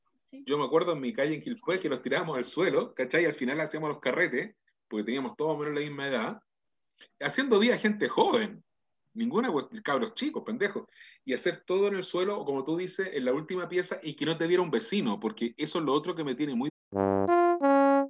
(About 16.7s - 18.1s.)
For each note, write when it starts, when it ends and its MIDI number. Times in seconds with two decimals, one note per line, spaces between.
16.95 17.23 43
17.28 17.53 65
17.62 18.01 61